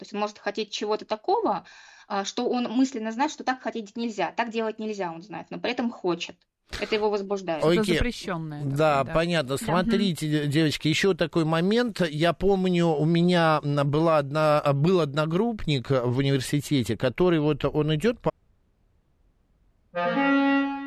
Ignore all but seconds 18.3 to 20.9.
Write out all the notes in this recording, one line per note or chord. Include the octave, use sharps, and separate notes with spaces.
F3
A#3
C#4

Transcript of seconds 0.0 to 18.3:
То есть он может хотеть чего-то такого, э, что он мысленно знает, что так хотеть нельзя, так делать нельзя, он знает, но при этом хочет. Это его возбуждает. Ой, это Окей. запрещенное. Да, такое, понятно. Смотрите, де- девочки, еще такой момент. Я помню, у меня была одна, был одногруппник в университете, который вот он идет по